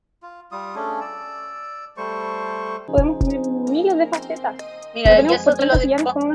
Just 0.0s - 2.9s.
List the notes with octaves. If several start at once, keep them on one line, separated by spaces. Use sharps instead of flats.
F4
G3 F4 D#6
A3 C#4 D4 G#4
D5 E6
G3 A3 C5 C#6